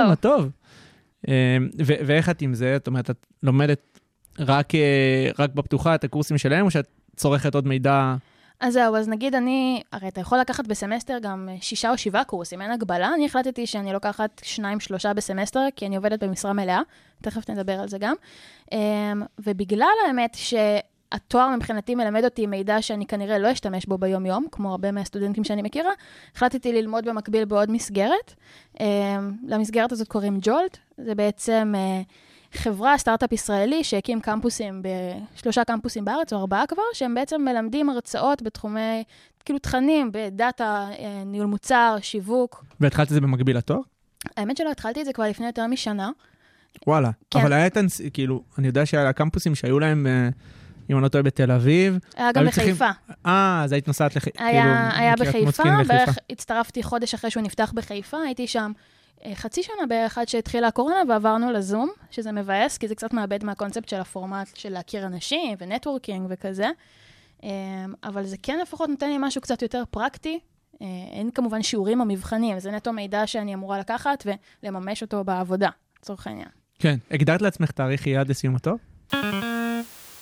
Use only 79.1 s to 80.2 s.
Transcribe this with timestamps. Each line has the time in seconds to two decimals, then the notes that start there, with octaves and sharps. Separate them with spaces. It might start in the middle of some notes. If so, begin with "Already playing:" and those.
79.13 C#4
79.23 G#3
79.32 G3
79.42 A#3